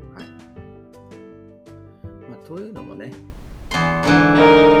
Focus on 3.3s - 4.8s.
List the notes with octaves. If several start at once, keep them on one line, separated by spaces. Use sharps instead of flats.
E2 C6
G#2 D3 E3
D#4 A#4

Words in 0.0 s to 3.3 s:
い。まあ、というのもね、